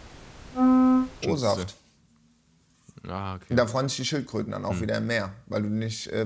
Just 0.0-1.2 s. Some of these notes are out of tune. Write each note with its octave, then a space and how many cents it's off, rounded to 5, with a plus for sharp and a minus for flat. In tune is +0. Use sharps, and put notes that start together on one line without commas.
C4 -35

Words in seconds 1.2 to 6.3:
O-Saft. Ah, okay. Und da freuen sich die Schildkröten dann auch wieder im Meer, weil du nicht äh,